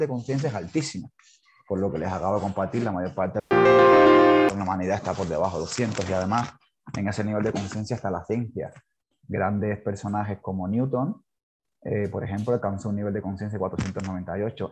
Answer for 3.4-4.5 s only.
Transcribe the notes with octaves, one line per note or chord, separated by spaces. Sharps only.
A#2 F3 G4
C5
F4
D#4
F4